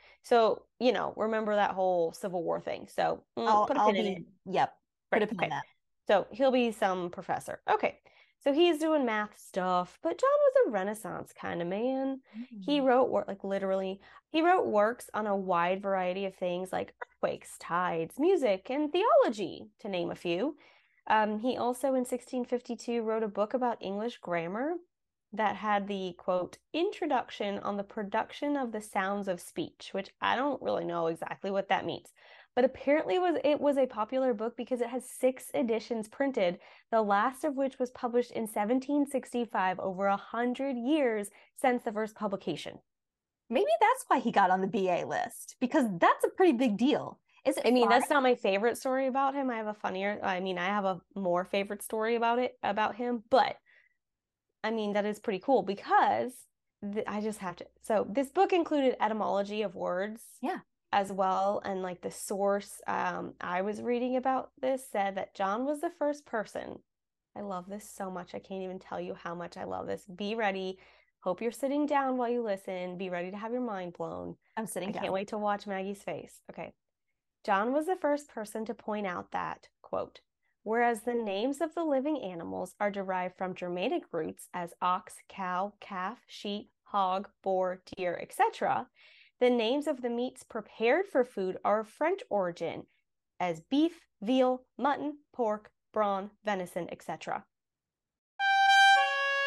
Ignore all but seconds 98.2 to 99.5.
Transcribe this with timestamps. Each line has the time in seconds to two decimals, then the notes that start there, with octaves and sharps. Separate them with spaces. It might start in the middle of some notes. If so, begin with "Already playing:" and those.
98.40 G5
98.68 G5
98.97 C#5